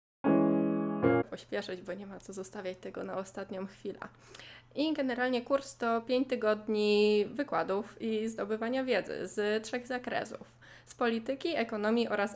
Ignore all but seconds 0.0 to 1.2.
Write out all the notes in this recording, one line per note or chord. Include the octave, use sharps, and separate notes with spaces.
E3 G#3 C#4
A#2 A#3 C#4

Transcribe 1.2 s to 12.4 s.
pośpieszyć, bo nie ma co zostawiać tego na ostatnią chwilę. I generalnie kurs to 5 tygodni wykładów i zdobywania wiedzy z trzech zakresów: z polityki, ekonomii oraz